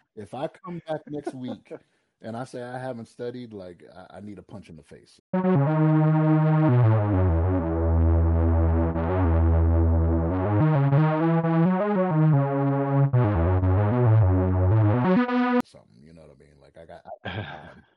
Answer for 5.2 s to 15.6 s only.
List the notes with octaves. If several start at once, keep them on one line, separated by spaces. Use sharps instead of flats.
F#3
F#3
C#3
D#3
B2
A2
G#2
F#2
E2
F#2
E2
E2
F#2
E2
F#2
G#2
D#3
C#3
C#3
D#3
E3
E3
F#3
G#3
F#3
D#3
C#3
B2
G#2
E2
F#2
F#2
G#2
B2
A2
F#2
A2
G#2
B2
F#3
B3
B3